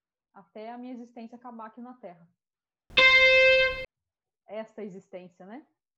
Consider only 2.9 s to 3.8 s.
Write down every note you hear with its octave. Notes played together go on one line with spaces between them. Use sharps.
C5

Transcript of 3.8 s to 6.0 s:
Esta existência, né?